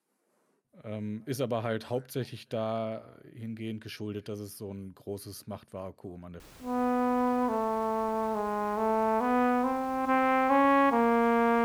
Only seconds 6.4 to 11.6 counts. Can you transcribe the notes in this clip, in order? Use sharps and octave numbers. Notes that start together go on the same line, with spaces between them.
B3
A3
G#3
A3
B3
C4
C4
C#4
A#3